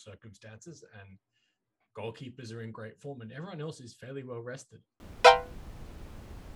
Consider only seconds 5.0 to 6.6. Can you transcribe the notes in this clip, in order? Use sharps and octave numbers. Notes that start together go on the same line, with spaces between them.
B4 E5 F5 G5 A#5 C6